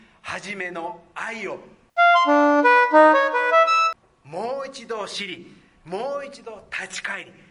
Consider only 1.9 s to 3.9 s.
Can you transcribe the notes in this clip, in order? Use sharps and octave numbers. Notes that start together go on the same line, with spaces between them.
F5
C6
D4
B4
D#4
C#5
B4
E5
E6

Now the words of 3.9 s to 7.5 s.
もう一度知りもう一度立ち返り